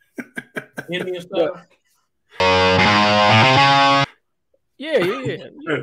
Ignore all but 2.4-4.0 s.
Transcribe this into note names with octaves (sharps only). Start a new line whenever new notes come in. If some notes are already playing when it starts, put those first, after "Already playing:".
Already playing: F#2
F#2
G#2
A2
C3
C#3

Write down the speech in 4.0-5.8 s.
Yeah, yeah, yeah.